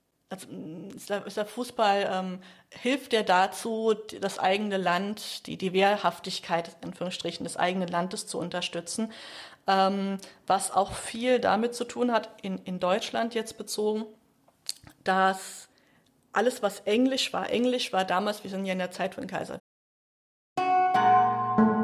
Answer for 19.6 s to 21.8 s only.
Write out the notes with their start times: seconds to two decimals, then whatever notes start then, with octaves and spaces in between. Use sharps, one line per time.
20.57 F#4
20.94 A#2 G#3 F#5
21.58 A3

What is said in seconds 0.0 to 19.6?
ist der, ist der Fußball, ähm, hilft der dazu, das eigene Land, die, die Wehrhaftigkeit, in Anführungsstrichen, des eigenen Landes zu unterstützen, ähm, was auch viel damit zu tun hat, in, in Deutschland jetzt bezogen, dass alles, was Englisch war, Englisch war damals, wir sind ja in der Zeit von Kaiser